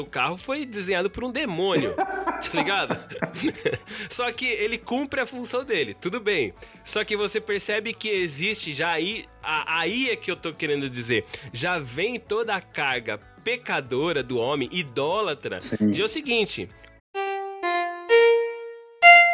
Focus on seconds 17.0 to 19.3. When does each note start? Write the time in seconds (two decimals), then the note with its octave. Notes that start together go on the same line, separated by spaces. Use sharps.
17.15 G4
17.63 F4
18.10 A#4
19.03 F5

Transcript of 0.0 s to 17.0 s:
carro foi desenhado por um demônio, tá ligado? só que ele cumpre a função dele, tudo bem. Só que você percebe que existe já aí, aí é que eu tô querendo dizer, já vem toda a carga pecadora do homem, idólatra, Sim. o seguinte: